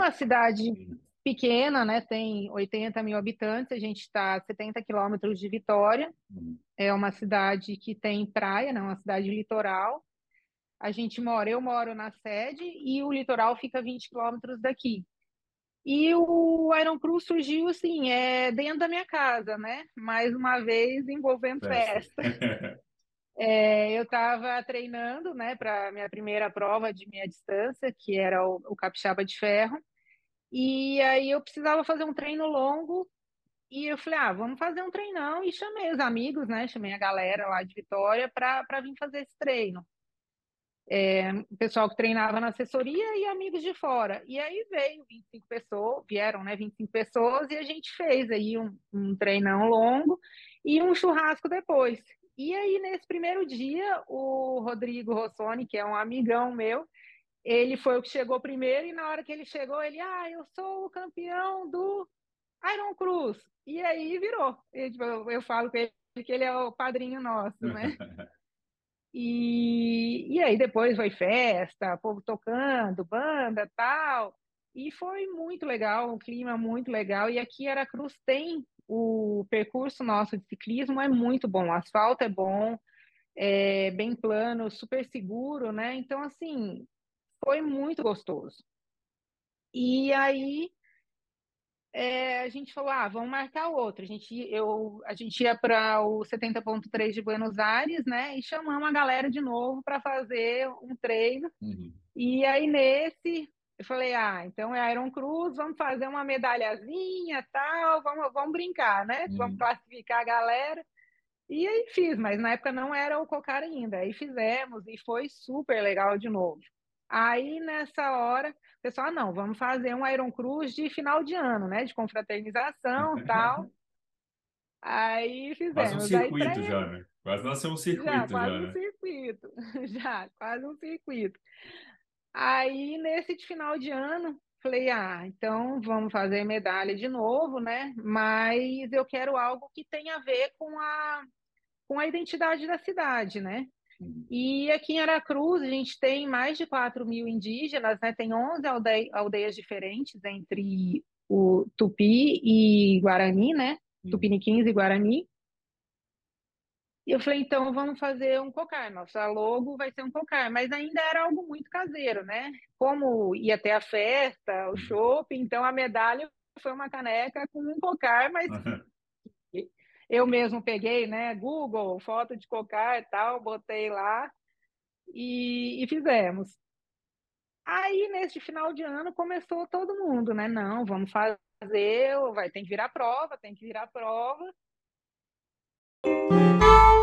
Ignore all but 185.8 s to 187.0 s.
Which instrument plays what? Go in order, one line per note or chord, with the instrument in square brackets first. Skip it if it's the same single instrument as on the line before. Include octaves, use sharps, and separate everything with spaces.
[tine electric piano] D#4 G4 C5
[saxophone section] C#3 G4 [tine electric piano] F3
[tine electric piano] G#1 B5 D6 [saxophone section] A4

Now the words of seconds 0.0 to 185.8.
uma cidade pequena, né? Tem 80 mil habitantes, a gente está a 70 quilômetros de Vitória. uhum, É uma cidade que tem praia, né? Uma cidade litoral. A gente mora, eu moro na sede e o litoral fica 20 quilômetros daqui. E o Iron Cruz surgiu assim, é dentro da minha casa, né? Mais uma vez envolvendo festa. festa. É, eu estava treinando, né, para minha primeira prova de meia distância, que era o, o Capixaba de Ferro. E aí eu precisava fazer um treino longo e eu falei, ah, vamos fazer um treinão e chamei os amigos, né? Chamei a galera lá de Vitória para vir fazer esse treino. O pessoal que treinava na assessoria e amigos de fora. E aí veio 25 pessoas, vieram, né, 25 pessoas e a gente fez aí um, um treinão longo e um churrasco depois. E aí, nesse primeiro dia, o Rodrigo Rossoni, que é um amigão meu, ele foi o que chegou primeiro e na hora que ele chegou, ele, ah, eu sou o campeão do Iron Cruz. E aí virou. Tipo, eu, eu falo com ele que ele é o padrinho nosso, né? E, e aí depois foi festa, povo tocando, banda, tal. E foi muito legal, um clima muito legal. E aqui Aracruz tem o percurso nosso de ciclismo é muito bom, o asfalto é bom, é bem plano, super seguro, né? Então, assim, foi muito gostoso. E aí é, a gente falou, ah, vamos marcar outro. A gente, eu, a gente ia para o 70.3 de Buenos Aires, né? E chamamos a galera de novo para fazer um treino. Uhum, E aí nesse, eu falei, ah, então é Iron Cruz, vamos fazer uma medalhazinha, tal, vamos, vamos brincar, né? Vamos uhum. classificar a galera. E aí fiz, mas na época não era o cocar ainda. Aí fizemos e foi super legal de novo. Aí nessa hora, o pessoal, ah, não, vamos fazer um Iron Cruz de final de ano, né? De confraternização, tal. Aí Quase um fizemos. Aí para circuito já, né? Quase nasceu um Já, circuito quase já, um né? circuito. Já, quase um circuito. Aí, nesse de final de ano, falei, ah, então vamos fazer medalha de novo, né? Mas eu quero algo que tenha a ver com a, com a identidade da cidade, né? Uhum. E aqui em Aracruz, a gente tem mais de 4 mil indígenas, né? Tem 11 alde- aldeias diferentes entre o Tupi e Guarani, né? Uhum. Tupiniquins e Guarani. E eu falei, então vamos fazer um cocar. Nossa logo vai ser um cocar, mas ainda era algo muito caseiro, né? Como ia ter a festa, o Uhum. shopping, então a medalha foi uma caneca com um cocar, mas eu mesmo peguei, né? Google, foto de cocar e tal, botei lá e, e fizemos. Aí, nesse final de ano, começou todo mundo, né? Não, vamos fazer, vai, tem que virar prova, tem que virar prova.